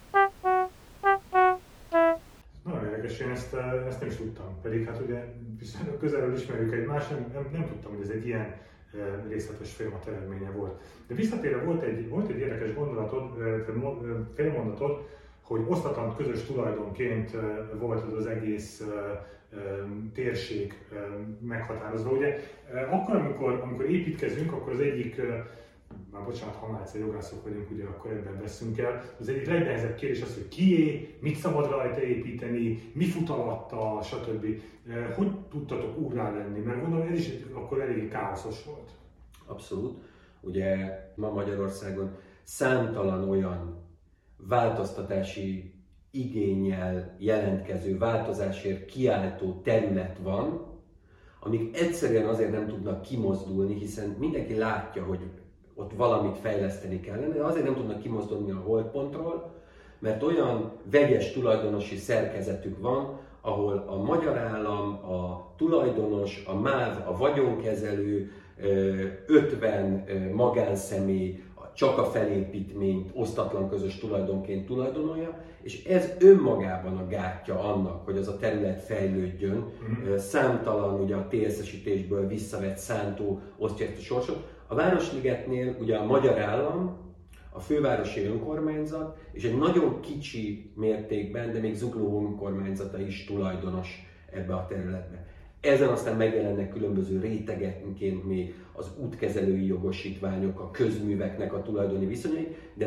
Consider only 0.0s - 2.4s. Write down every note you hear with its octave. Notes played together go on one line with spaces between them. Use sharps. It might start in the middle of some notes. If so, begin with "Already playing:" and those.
G4
F#4
G4
F#4
E4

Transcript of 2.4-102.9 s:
Nagyon érdekes, én ezt, eh, ezt nem is tudtam. Pedig hát ugye viszonylag közelről ismerjük egymást, nem, nem, nem tudtam, hogy ez egy ilyen részletes folyamat eredménye volt. De visszatérve volt egy, volt egy érdekes gondolatod, félmondatod, hogy osztatlan közös tulajdonként volt az az egész térség meghatározva. Ugye akkor, amikor, amikor építkezünk, akkor az egyik már bocsánat, ha már egyszer jogászok vagyunk, ugye akkor ebben veszünk el. Az egyik legnehezebb kérdés az, hogy kié, mit szabad rajta építeni, mi fut alatta, stb. Hogy tudtatok úrrá lenni? Mert gondolom ez is akkor elég káoszos volt. Abszolút. Ugye ma Magyarországon számtalan olyan változtatási igényel jelentkező változásért kiáltó terület van, amik egyszerűen azért nem tudnak kimozdulni, hiszen mindenki látja, hogy ott valamit fejleszteni kellene, de azért nem tudnak kimozdulni a holdpontról, mert olyan vegyes tulajdonosi szerkezetük van, ahol a magyar állam, a tulajdonos, a MÁV, a vagyonkezelő, 50 magánszemély, csak a felépítményt osztatlan közös tulajdonként tulajdonolja, és ez önmagában a gátja annak, hogy az a terület fejlődjön. Mm. Számtalan ugye a TSZ-esítésből visszavett szántó osztja ezt a sorsot. A Városligetnél ugye a magyar állam, a fővárosi önkormányzat, és egy nagyon kicsi mértékben, de még zugló önkormányzata is tulajdonos ebbe a területbe. Ezen aztán megjelennek különböző rétegekként még az útkezelői jogosítványok, a közműveknek a tulajdoni viszonyai, de